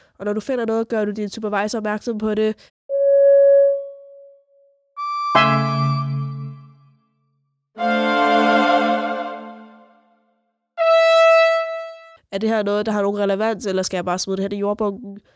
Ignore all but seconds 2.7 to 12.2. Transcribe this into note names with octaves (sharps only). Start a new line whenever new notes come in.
C#5
D6
C#3 A3 E5 G#5 C6
A3 D4 C5 F5 F#5
E5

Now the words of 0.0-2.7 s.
og når du finder noget, gør du din supervisor opmærksom på det.